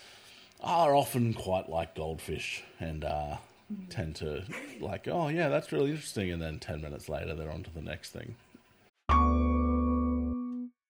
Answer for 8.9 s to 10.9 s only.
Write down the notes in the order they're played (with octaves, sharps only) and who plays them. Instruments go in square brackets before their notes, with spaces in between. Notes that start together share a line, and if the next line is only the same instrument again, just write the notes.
[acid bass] D2 [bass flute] B3 [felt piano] C#6 D6